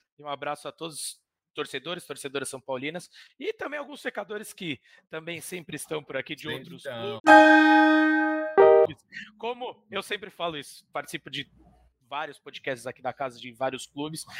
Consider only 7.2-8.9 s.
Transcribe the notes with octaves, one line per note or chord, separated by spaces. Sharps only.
D#4 D#5 G#5 G6
G4 A#4 D#5